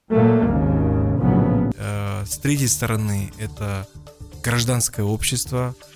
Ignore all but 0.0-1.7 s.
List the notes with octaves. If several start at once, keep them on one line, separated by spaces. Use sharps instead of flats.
A#2 F#3 A3 A#3
G#1 D#2 C#3
A#1 A2 C#3 F#3 B3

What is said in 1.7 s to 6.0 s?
Э, с третьей стороны, это гражданское общество,